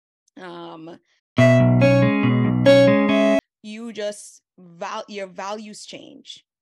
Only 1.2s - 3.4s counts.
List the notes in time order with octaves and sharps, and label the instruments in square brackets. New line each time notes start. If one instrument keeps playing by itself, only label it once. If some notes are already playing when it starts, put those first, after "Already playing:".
[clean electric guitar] B2 [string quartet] E5
[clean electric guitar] B1
[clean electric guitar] C#4 [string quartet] C#5
[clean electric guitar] G#3
B2
B1
[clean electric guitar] C#4 [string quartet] C#5
[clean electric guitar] G#3
[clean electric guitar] C#4 [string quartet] E5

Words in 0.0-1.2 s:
um,